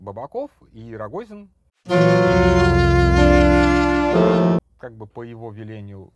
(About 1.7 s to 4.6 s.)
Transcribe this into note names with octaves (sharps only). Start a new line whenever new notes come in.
A#2 E3 F#3 F4
C2 F2
D4
D#2 A2 F3 A3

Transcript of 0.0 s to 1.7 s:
Бабаков и Рогозин